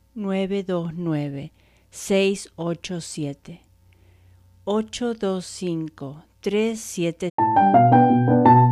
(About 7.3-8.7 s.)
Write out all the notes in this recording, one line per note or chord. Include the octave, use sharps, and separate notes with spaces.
A2 A5
G3 D4 G5
B2 F5
B3 D4 G5
B2
B3 D4
B2 A5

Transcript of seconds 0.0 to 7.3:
nueve dos nueve seis ocho siete ocho dos cinco tres siete